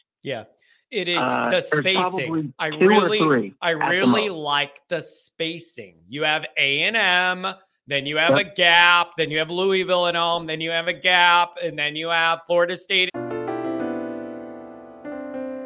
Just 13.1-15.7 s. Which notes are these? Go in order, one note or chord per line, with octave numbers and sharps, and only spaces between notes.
B2 D4 F4
F4 A4
E4 G4
C4 E4
B3 D4
D4
C4
C4